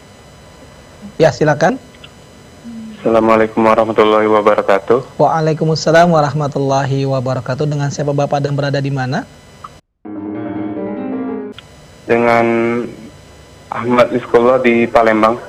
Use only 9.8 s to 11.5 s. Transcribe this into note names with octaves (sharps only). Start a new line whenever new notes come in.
G#2
G2
G#2
A#2
G2
G#2
G#2
G3
G#3
C4
A#3
G#3